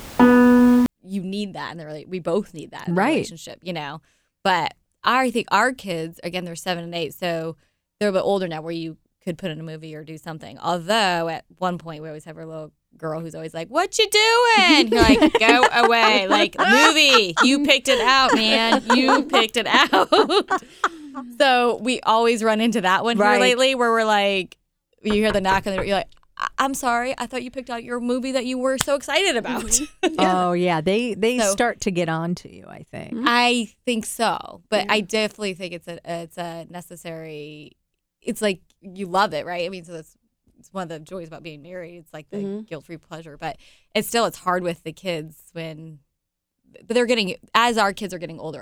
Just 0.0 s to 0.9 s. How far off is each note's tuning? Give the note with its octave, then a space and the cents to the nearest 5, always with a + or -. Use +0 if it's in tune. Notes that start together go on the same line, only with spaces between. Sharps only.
B3 -10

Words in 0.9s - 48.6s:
you need that, and they're like we both need that in the Right. relationship. You know, but I think our kids again they're seven and eight, so they're a bit older now where you could put in a movie or do something. Although at one point we always have our little girl who's always like, "What you doing?" You're like, "Go away!" Like movie, you picked it out, man. You picked it out. so we always run into that one Right. here lately, where we're like, you hear the knock on the door, you're like. "I- I'm sorry. I thought you picked out your movie that you were so excited about. Oh yeah, they they So- start to get on to you. I think. I think so, but I definitely think it's a it's a necessary. It's like you love it, right? I mean, so that's it's one of the joys about being married. It's like the Mhm. guilt free pleasure, but it's still it's hard with the kids when, but they're getting as our kids are getting older.